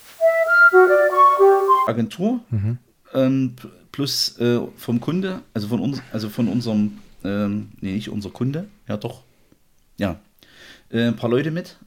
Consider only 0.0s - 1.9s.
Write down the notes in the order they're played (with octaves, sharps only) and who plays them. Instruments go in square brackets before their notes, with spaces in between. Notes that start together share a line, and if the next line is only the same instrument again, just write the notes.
[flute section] E5
F6
F#4
D5
C#6
G4
C6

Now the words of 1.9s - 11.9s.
Agentur mhm. ähm, plus äh, vom Kunde, also von uns, also von unserem, ähm, nee, nicht unser Kunde, ja doch, ja, äh, ein paar Leute mit,